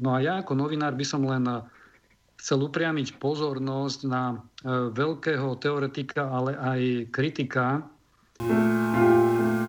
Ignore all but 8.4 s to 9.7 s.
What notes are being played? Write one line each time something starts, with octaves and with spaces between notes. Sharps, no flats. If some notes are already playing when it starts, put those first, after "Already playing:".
Already playing: A#2
A3
A#2 F4
G4
F4
A3